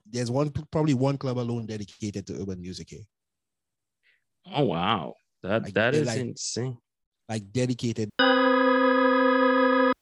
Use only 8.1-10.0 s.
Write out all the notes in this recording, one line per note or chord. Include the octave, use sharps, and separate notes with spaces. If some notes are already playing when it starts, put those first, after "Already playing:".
C4 B4 C5 B5 D#6 G#6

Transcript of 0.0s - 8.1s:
there's one probably one club alone dedicated to urban music here oh wow. That Like, that eh, like- insane. like dedicated.